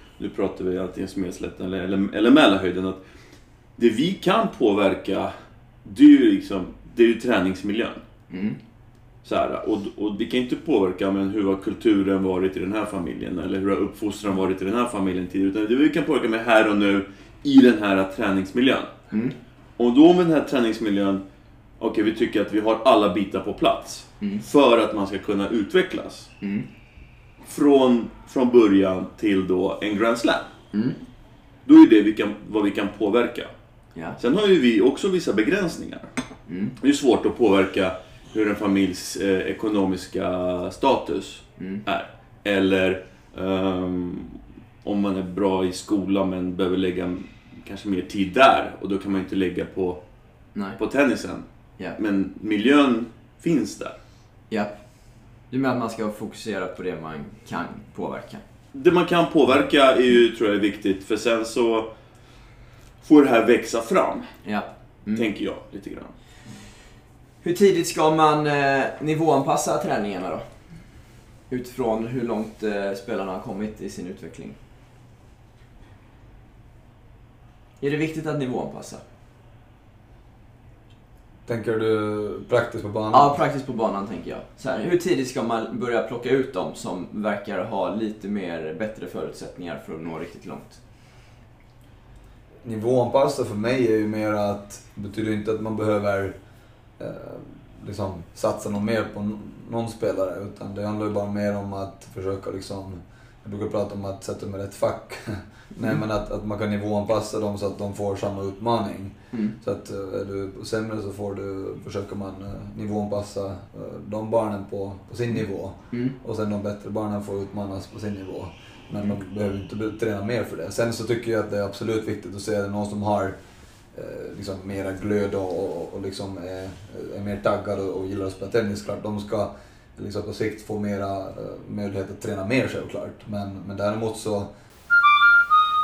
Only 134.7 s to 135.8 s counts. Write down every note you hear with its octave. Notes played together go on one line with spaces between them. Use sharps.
F6
D6
F6
D#6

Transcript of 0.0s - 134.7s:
nu pratar vi antingen Smedslätten eller, eller, eller Mälarhöjden. Att det vi kan påverka, det är ju, liksom, det är ju träningsmiljön. Mm. Så här, och, och vi kan inte påverka men hur har kulturen varit i den här familjen eller hur har uppfostran varit i den här familjen tidigare. Utan det vi kan påverka med här och nu i den här träningsmiljön. Mm. Och då med den här träningsmiljön, okej vi tycker att vi har alla bitar på plats. Mm. För att man ska kunna utvecklas. Mm. Från, från början till då en Grand Slam. Mm. Då är det vi kan, vad vi kan påverka. Ja. Sen har ju vi också vissa begränsningar. Mm. Det är svårt att påverka hur en familjs eh, ekonomiska status Mm. är. Eller ehm, om man är bra i skolan men behöver lägga kanske mer tid där och då kan man inte lägga på Nej. på tennisen. Ja. Men miljön finns där. Ja. Du menar att man ska fokusera på det man kan påverka? Det man kan påverka är ju, tror jag, är viktigt. För sen så får det här växa fram, Ja. Mm. tänker jag lite grann. Hur tidigt ska man eh, nivåanpassa träningarna då? Utifrån hur långt eh, spelarna har kommit i sin utveckling. Är det viktigt att nivåanpassa? Tänker du praktiskt på banan? Ja, praktiskt på banan tänker jag. Så här, hur tidigt ska man börja plocka ut dem som verkar ha lite mer bättre förutsättningar för att nå riktigt långt? Nivåanpassa för mig är ju mer att, betyder inte att man behöver eh, liksom satsa något mer på någon spelare. Utan det handlar ju bara mer om att försöka liksom, jag brukar prata om att sätta dem i rätt fack. Nej men att, att man kan nivåanpassa dem så att de får samma utmaning. Mm. Så att eh, är du sämre så får du, försöker man eh, nivåanpassa eh, de barnen på, på sin nivå. Mm. Och sen de bättre barnen får utmanas på sin nivå. Men de behöver inte träna mer för det. Sen så tycker jag att det är absolut viktigt att se att någon som har eh, liksom mera glöd och, och, och liksom är, är mer taggad och, och gillar att spela tennis. Klart, de ska liksom på sikt få mera eh, möjlighet att träna mer självklart. Men, men däremot så,